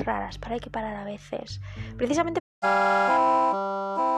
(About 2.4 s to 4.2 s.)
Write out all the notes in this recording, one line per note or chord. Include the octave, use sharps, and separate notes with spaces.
G3 F5 G#5
C4 E4
G3
C4 E4